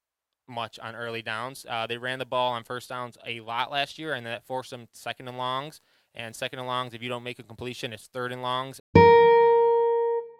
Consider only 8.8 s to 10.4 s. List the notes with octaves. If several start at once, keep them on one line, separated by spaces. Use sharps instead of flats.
A#4